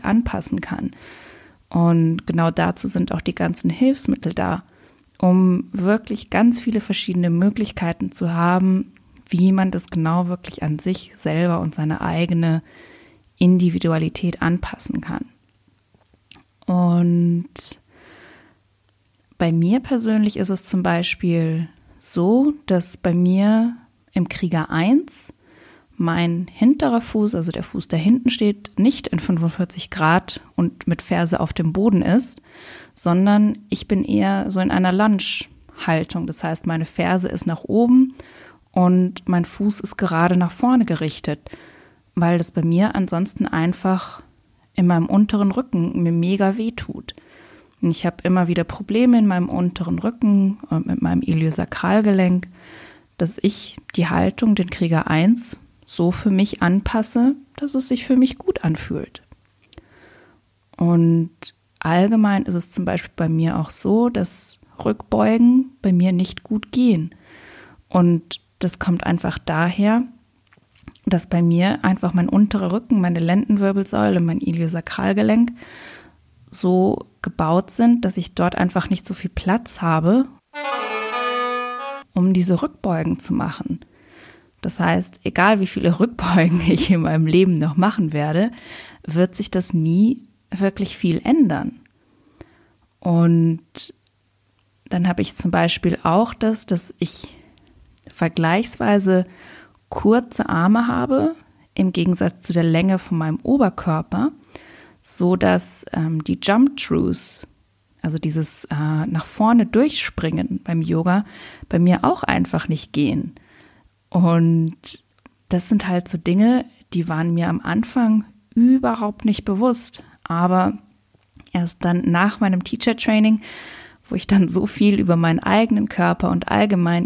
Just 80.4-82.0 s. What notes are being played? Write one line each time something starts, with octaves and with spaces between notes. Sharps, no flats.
D4
C#4
B3
A3
A3
A3
B3
C#4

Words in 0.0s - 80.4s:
anpassen kann. Und genau dazu sind auch die ganzen Hilfsmittel da, um wirklich ganz viele verschiedene Möglichkeiten zu haben, wie man das genau wirklich an sich selber und seine eigene Individualität anpassen kann. Und bei mir persönlich ist es zum Beispiel so, dass bei mir im Krieger 1 mein hinterer Fuß, also der Fuß, der hinten steht, nicht in 45 Grad und mit Ferse auf dem Boden ist, sondern ich bin eher so in einer Lunge-Haltung. Das heißt, meine Ferse ist nach oben und mein Fuß ist gerade nach vorne gerichtet, weil das bei mir ansonsten einfach in meinem unteren Rücken mir mega weh tut. Ich habe immer wieder Probleme in meinem unteren Rücken und mit meinem Iliosakralgelenk, dass ich die Haltung, den Krieger 1, so für mich anpasse, dass es sich für mich gut anfühlt. Und allgemein ist es zum Beispiel bei mir auch so, dass Rückbeugen bei mir nicht gut gehen. Und das kommt einfach daher, dass bei mir einfach mein unterer Rücken, meine Lendenwirbelsäule, mein Iliosakralgelenk so gebaut sind, dass ich dort einfach nicht so viel Platz habe,